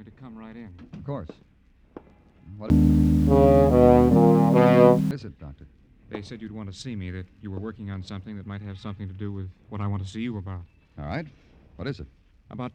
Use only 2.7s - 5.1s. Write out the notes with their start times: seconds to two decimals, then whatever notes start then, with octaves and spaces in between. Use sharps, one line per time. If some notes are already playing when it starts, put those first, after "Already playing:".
Already playing: D#2 D#3 G#3 B3 D4
3.29 C#3
3.70 B2
4.11 A#2 D#3 G3 C4
4.52 B2